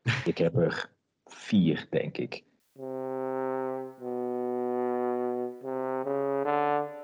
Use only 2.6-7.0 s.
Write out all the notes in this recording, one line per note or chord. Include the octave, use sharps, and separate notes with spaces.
C3
B2
C3
C#3
D3